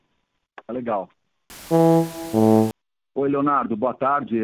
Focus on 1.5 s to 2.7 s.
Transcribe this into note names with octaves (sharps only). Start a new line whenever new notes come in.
E3
A2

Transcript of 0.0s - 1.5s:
Tá legal.